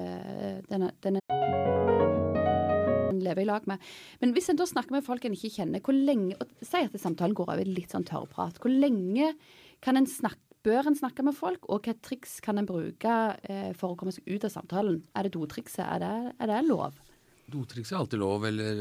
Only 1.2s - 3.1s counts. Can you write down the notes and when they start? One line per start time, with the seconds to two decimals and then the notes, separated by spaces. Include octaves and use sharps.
1.30 C#3 F#5
1.42 F5
1.47 F#2
1.53 C#5
1.65 F#2 B4
1.76 G#4
1.82 A#3
1.88 A#4
1.99 D#3 C#5
2.17 F#2
2.35 F#2 D#5
2.46 F#5
2.52 F#2
2.69 G#3 D#5
2.87 B2 C#5